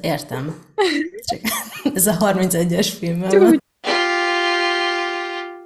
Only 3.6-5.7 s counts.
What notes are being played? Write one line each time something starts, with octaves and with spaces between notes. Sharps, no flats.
F4 G4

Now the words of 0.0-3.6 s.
Értem. Csak ez a 31-es filmben van.